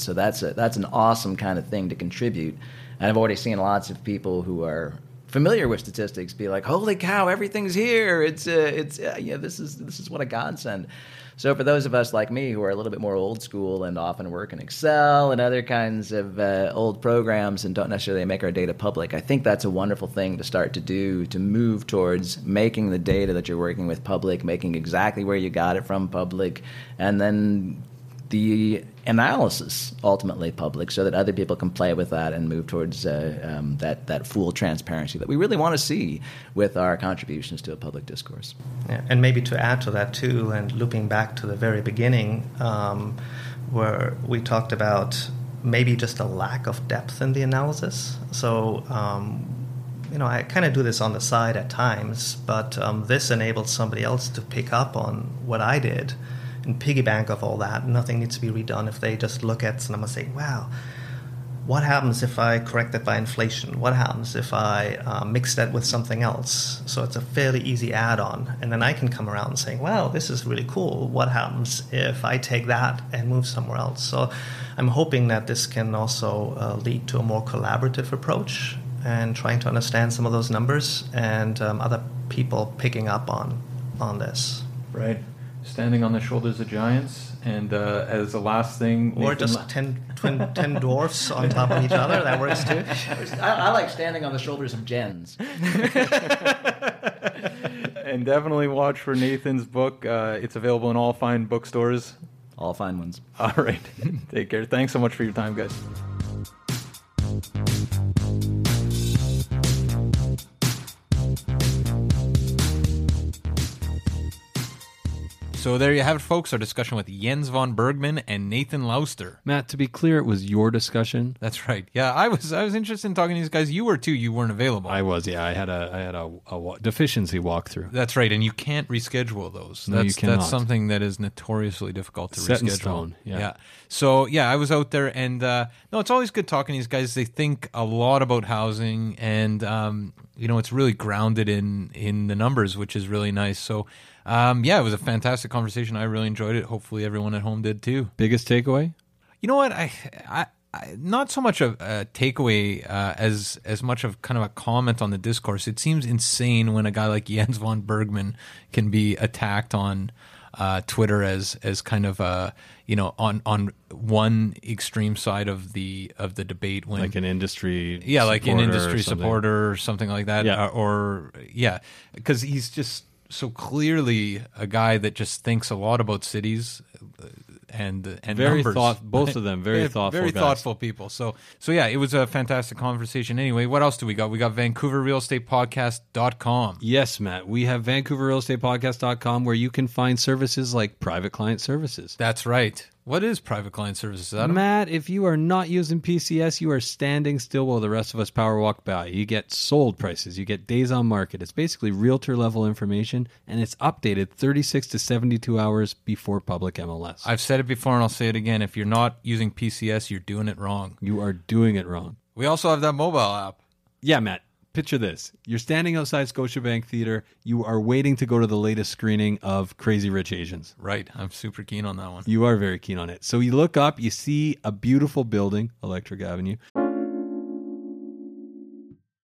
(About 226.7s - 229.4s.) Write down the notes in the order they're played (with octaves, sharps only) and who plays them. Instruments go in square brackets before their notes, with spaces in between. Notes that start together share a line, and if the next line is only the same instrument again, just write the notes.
[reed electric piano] A3 C#4 D4 F4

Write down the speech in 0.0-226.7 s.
So that's a, that's an awesome kind of thing to contribute. And I've already seen lots of people who are familiar with statistics be like, "Holy cow, everything's here! It's uh, it's uh, yeah, this is this is what a godsend." So for those of us like me who are a little bit more old school and often work in Excel and other kinds of uh, old programs and don't necessarily make our data public, I think that's a wonderful thing to start to do to move towards making the data that you're working with public, making exactly where you got it from public, and then the analysis ultimately public so that other people can play with that and move towards uh, um, that, that full transparency that we really want to see with our contributions to a public discourse. Yeah, and maybe to add to that too, and looping back to the very beginning, um, where we talked about maybe just a lack of depth in the analysis. So, um, you know, I kind of do this on the side at times, but um, this enabled somebody else to pick up on what I did and piggyback of all that. Nothing needs to be redone if they just look at and I'm say, wow, what happens if I correct that by inflation? What happens if I uh, mix that with something else? So it's a fairly easy add on. And then I can come around and say, wow, this is really cool. What happens if I take that and move somewhere else? So I'm hoping that this can also uh, lead to a more collaborative approach and trying to understand some of those numbers and um, other people picking up on, on this. Right. Standing on the shoulders of giants, and uh, as a last thing, Or Nathan just La- 10, twin, 10 dwarfs on top of each other. That works too. I, I like standing on the shoulders of gens. and definitely watch for Nathan's book. Uh, it's available in all fine bookstores. All fine ones. All right. Take care. Thanks so much for your time, guys. So there you have it, folks. Our discussion with Jens von Bergmann and Nathan Lauster. Matt, to be clear, it was your discussion. That's right. Yeah, I was I was interested in talking to these guys. You were too. You weren't available. I was, yeah. I had a I had a, a wa- deficiency walkthrough. That's right, and you can't reschedule those. No, you that's, cannot. That's something that is notoriously difficult to Set in reschedule. stone, yeah. So yeah, I was out there, and uh, no, it's always good talking to these guys. They think a lot about housing, and um, you know, it's really grounded in in the numbers, which is really nice. So um, yeah, it was a fantastic conversation. I really enjoyed it. Hopefully, everyone at home did too. Biggest takeaway? You know what? I, I, I not so much a, a takeaway uh, as as much of kind of a comment on the discourse. It seems insane when a guy like Jens von Bergmann can be attacked on uh, Twitter as as kind of a you know on on one extreme side of the of the debate when Like an industry yeah like an or industry something. supporter or something like that Yeah. Uh, or yeah because he's just so clearly a guy that just thinks a lot about cities and and Very numbers. thought- both of them very Yeah, thoughtful very guys. thoughtful people so so yeah it was a fantastic conversation anyway what else do we got we got Vancouver Real Estate vancouverrealestatepodcast.com Yes, Matt. We have VancouverRealEstatePodcast.com where you can find services like private client services. that's right what is private client services? Matt, if you are not using PCS, you are standing still while the rest of us power walk by. You get sold prices, you get days on market. It's basically realtor level information and it's updated 36 to 72 hours before public MLS. I've said it before and I'll say it again if you're not using PCS you're doing it wrong you are doing it wrong. we also have that mobile app Yeah, Matt. Picture this. You're standing outside Scotiabank Theater. You are waiting to go to the latest screening of Crazy Rich Asians. right I'm super keen on that one You are very keen on it. So you look up, you see a beautiful building, Electric Avenue.